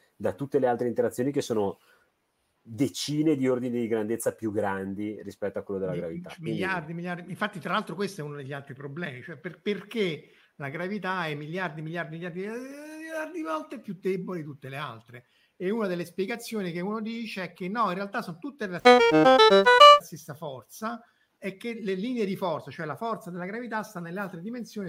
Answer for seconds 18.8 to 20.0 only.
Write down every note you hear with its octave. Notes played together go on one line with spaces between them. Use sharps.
B3
A#4
D#3
C4
A4
G3
B4
D5